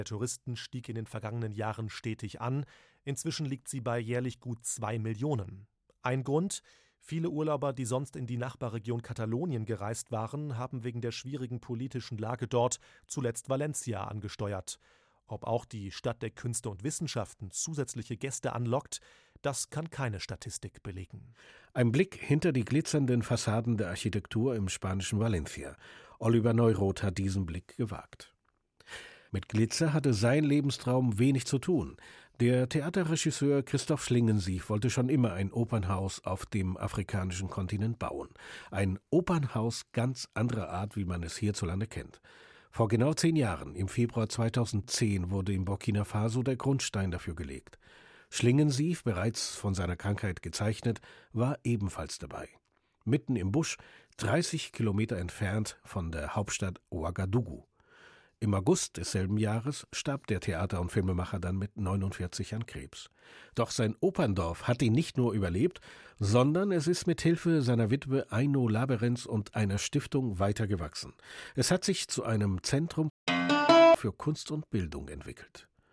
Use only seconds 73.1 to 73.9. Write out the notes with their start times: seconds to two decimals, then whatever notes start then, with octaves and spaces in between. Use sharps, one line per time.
73.28 F2
73.49 D4
73.69 E4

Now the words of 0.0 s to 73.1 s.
Touristen stieg in den vergangenen Jahren stetig an. Inzwischen liegt sie bei jährlich gut zwei Millionen. Ein Grund? Viele Urlauber, die sonst in die Nachbarregion Katalonien gereist waren, haben wegen der schwierigen politischen Lage dort zuletzt Valencia angesteuert. Ob auch die Stadt der Künste und Wissenschaften zusätzliche Gäste anlockt, das kann keine Statistik belegen. Ein Blick hinter die glitzernden Fassaden der Architektur im spanischen Valencia. Oliver Neuroth hat diesen Blick gewagt. Mit Glitzer hatte sein Lebenstraum wenig zu tun. Der Theaterregisseur Christoph Schlingensief wollte schon immer ein Opernhaus auf dem afrikanischen Kontinent bauen. Ein Opernhaus ganz anderer Art, wie man es hierzulande kennt. Vor genau zehn Jahren, im Februar 2010, wurde in Burkina Faso der Grundstein dafür gelegt. Schlingensief, bereits von seiner Krankheit gezeichnet, war ebenfalls dabei. Mitten im Busch, 30 Kilometer entfernt von der Hauptstadt Ouagadougou. Im August desselben Jahres starb der Theater- und Filmemacher dann mit 49 an Krebs. Doch sein Operndorf hat ihn nicht nur überlebt, sondern es ist mit Hilfe seiner Witwe Aino Laberenz und einer Stiftung weitergewachsen. Es hat sich zu einem Zentrum